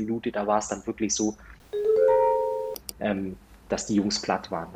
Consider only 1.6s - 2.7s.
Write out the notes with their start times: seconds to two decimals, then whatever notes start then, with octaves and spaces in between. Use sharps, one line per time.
1.73 G#4
1.85 A4
1.96 C5
2.08 A#5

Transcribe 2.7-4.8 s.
ähm, dass die Jungs platt waren.